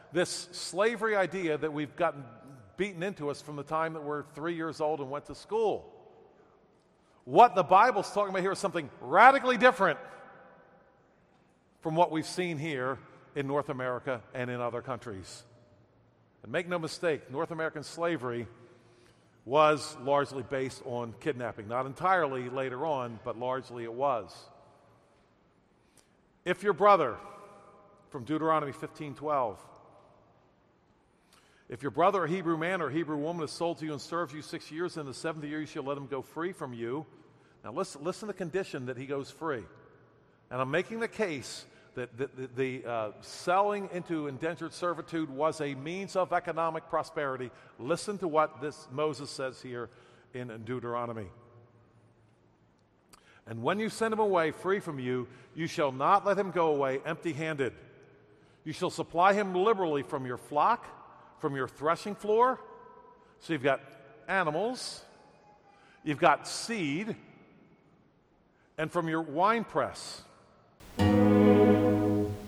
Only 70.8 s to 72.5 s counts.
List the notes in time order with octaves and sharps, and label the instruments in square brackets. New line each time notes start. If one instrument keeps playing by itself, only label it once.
[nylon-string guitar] G#2 [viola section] G#3 B3